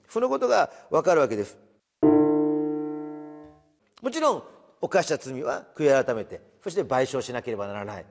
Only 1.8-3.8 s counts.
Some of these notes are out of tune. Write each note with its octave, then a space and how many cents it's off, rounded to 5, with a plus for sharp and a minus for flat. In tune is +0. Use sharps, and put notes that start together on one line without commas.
D3 +45 E4 +5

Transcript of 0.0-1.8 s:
そのことが分かるわけです。